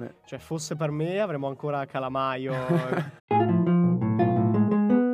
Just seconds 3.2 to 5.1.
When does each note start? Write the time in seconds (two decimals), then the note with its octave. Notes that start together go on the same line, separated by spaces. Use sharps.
3.31 A2 G#4
3.40 F4
3.49 F3 E4
3.67 F3
3.84 B1
4.01 A2
4.19 B1 F4
4.36 A2
4.54 G#3
4.71 G#3
4.90 B3